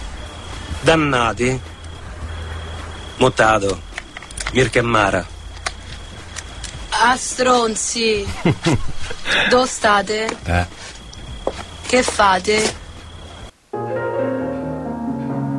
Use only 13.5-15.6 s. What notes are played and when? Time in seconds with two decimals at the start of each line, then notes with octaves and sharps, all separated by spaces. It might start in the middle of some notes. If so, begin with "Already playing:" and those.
13.73 A#2 G#4
13.90 C5
13.96 A#2 A#4
14.14 C#5
14.18 C4 C5
14.40 D#2
14.63 D#3
14.85 A#3
15.07 C#3
15.29 C#2